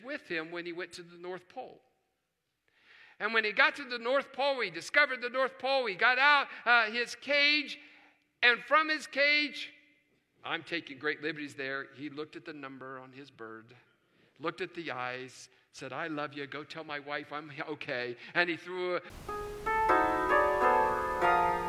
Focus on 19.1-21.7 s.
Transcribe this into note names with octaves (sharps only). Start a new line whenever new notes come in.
G#4
A4
D#4 E4 F#4 C5
G#4 C#5 D5
B3 G#4 A4 C5
F3 A#4 F5 D#6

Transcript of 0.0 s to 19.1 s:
with him when he went to the North Pole. And when he got to the North Pole, he discovered the North Pole. He got out uh, his cage, and from his cage, I'm taking great liberties there. He looked at the number on his bird, looked at the eyes, said, I love you. Go tell my wife I'm okay. And he threw,